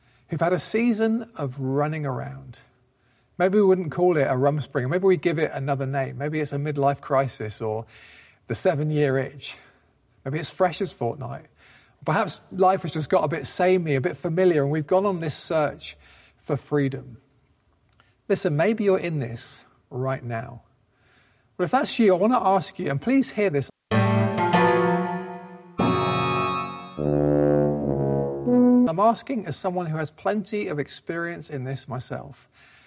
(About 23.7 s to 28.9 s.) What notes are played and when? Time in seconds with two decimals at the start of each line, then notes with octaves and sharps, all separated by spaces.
23.91 A2 G3
24.38 F3
24.53 F3 F#3 B4
25.79 F#2 A#2 C#3 F3 F#3 C#6 D#6 E6
26.97 D2
27.82 C#2
28.46 B3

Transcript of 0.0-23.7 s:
who've had a season of running around. Maybe we wouldn't call it a rum spring. Maybe we give it another name. Maybe it's a midlife crisis or the seven year itch. Maybe it's Freshers Fortnight. Perhaps life has just got a bit samey, a bit familiar, and we've gone on this search for freedom. Listen, maybe you're in this right now. But if that's you, I want to ask you, and please hear this.